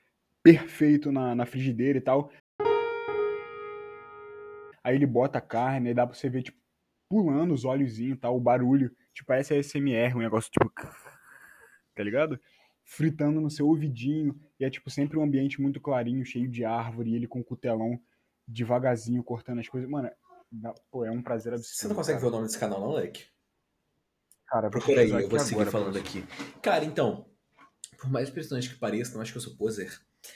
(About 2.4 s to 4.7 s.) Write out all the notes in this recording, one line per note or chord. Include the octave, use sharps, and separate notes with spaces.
G#4
A#4
G#4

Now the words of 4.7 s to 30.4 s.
Aí ele bota a carne, aí dá pra você ver, tipo, pulando os olhozinhos e tal, o barulho. Tipo, parece ASMR, um negócio tipo. Tá ligado? Fritando no seu ouvidinho. E é, tipo, sempre um ambiente muito clarinho, cheio de árvore, e ele com o cutelão devagarzinho cortando as coisas. Mano, dá- pô, é um prazer absurdo. Você não consegue ver cara. o nome desse canal, não, Leque? Cara, Procura aí, eu vou seguir agora falando aqui. Cara, então, por mais impressionante que pareça, não acho que eu sou poser.